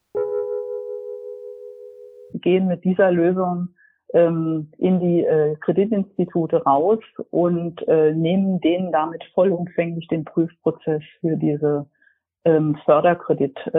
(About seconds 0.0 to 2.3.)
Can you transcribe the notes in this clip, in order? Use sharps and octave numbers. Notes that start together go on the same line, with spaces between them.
G#4 B4